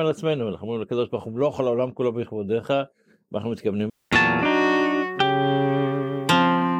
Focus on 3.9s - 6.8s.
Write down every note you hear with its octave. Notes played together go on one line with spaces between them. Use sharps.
E2 A#2 F#3 A5
D4 D#4 F#4
C#3 G4
F3 C4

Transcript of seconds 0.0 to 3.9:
על עצמנו, אנחנו אומרים לקדוש ברוך הוא, מלוך על העולם כולו בכבודיך, מה אנחנו מתכוונים